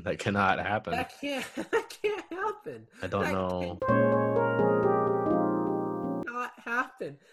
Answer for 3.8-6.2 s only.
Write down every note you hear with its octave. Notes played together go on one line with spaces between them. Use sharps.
C5
A#2 G#3 C#4 C#5
C#5
A#4
F3 G#3 C4 G#4
G4
G4
D#4
F3 G#3 C4 F4
G4
F3 A#3 C#4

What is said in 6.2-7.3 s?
cannot happen